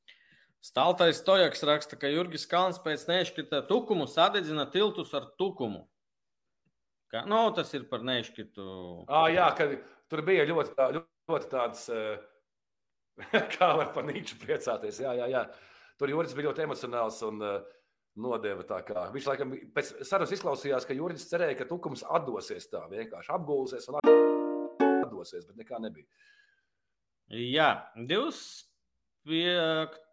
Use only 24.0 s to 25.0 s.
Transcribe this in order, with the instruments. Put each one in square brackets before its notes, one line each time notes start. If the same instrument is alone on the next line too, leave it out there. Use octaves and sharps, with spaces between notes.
[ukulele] D4 F4 A#4 D#5
C#4 F#4 A4